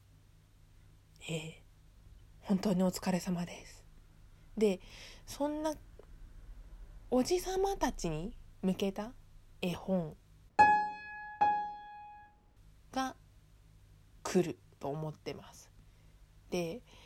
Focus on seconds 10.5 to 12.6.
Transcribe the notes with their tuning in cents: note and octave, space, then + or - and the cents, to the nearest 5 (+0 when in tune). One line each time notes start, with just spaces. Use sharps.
G#5 +20
G#5 +5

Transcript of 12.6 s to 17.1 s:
が来ると思ってます。で